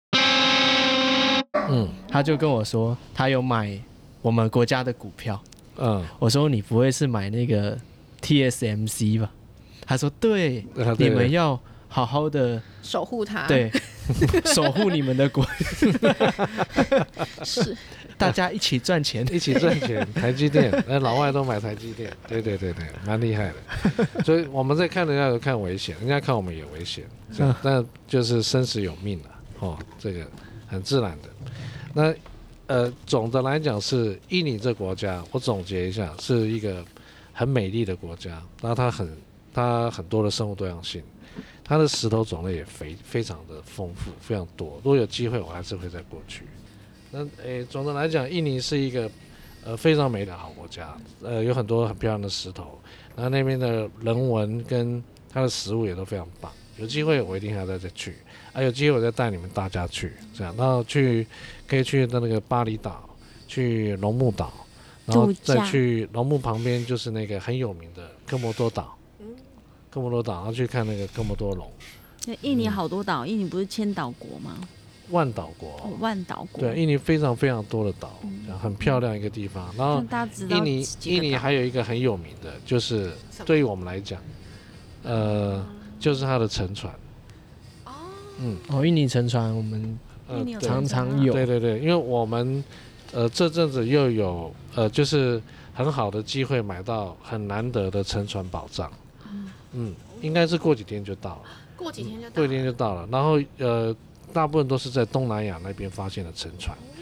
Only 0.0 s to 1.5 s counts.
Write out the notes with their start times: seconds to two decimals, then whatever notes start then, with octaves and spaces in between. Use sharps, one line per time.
0.14 C4 C#4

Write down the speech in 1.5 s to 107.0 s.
嗯他就跟我说他有买我们国家的股票。嗯，我说你不会是买那个 TSMC 吧？他说对，啊对你们要好好的守护它，，对守护你们的国，是大家一起赚钱。一起赚钱， 台积电，那老外都买台积电，对对对对，蛮厉害的。所以我们在看人家有看危险，人家看我们也危险，但就是生死有命了，哦，这个很自然的。那呃，总的来讲是印尼这国家，我总结一下，是一个很美丽的国家，那它很它很多的生物多样性，它的石头种类也非非常的丰富，非常多。如果有机会，我还是会再过去。那诶，总的来讲，印尼是一个呃非常美的好国家，呃，有很多很漂亮的石头，然后那边的人文跟它的食物也都非常棒。有机会我一定还要再再去，啊，有机会我再带你们大家去，这样，然后去可以去到那个巴厘岛，去龙目岛，然后再去龙目旁边就是那个很有名的科摩多岛，科摩多岛，然后去看那个科摩多龙那印尼好多岛，印尼不是千岛国吗？万岛国，哦，万岛国。对，印尼非常非常多的岛，嗯很漂亮一个地方，然后印尼印尼还有一个很有名的，就是对于我们来讲，呃，就是它的沉船。哦，嗯，哦，印尼沉船我们呃常常有，对对对，因为我们呃这阵子又有呃就是很好的机会买到很难得的沉船宝藏。嗯，应该是过几天就到了，过几天就到过几天。就到了。然后呃，大部分都是在东南亚那边发现的沉船。